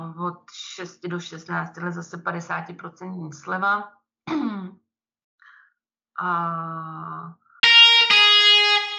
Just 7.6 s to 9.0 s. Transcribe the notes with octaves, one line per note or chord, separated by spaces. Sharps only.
A#4
G#4